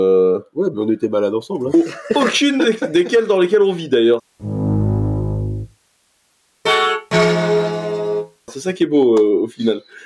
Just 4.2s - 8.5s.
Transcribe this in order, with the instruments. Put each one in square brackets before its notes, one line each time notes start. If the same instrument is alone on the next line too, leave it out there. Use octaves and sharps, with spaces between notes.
[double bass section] G#1
[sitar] G#3 F#4 A4
G#2 E3 G#3